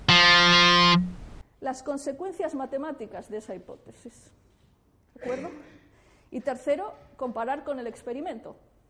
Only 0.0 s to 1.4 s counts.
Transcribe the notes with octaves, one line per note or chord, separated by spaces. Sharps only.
F3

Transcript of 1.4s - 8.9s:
las consecuencias matemáticas de esa hipótesis. ¿De acuerdo? Y tercero, comparar con el experimento.